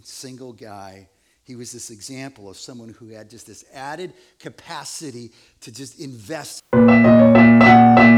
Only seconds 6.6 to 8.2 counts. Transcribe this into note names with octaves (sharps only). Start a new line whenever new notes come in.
A#2 B4
E5
A#2 D#5
C#5
A#2 E5
E5
A#2 F#5
A#2 E5